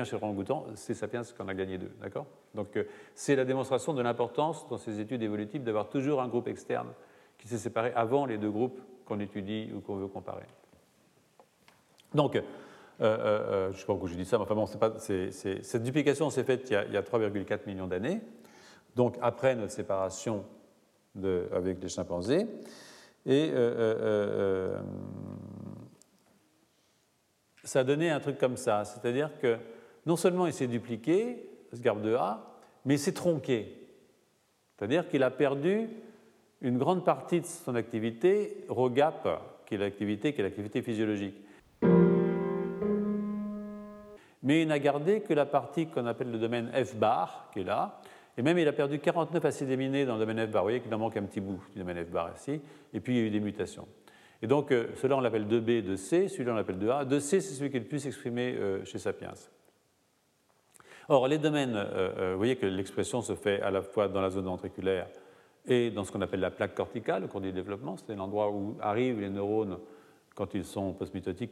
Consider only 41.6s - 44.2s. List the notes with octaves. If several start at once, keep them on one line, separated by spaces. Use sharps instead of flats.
F3 G3 A#3
G#3